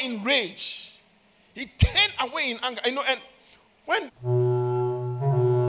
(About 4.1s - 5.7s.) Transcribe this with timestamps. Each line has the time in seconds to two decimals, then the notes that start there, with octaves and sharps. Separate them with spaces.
4.19 B2
5.21 C#3
5.32 B2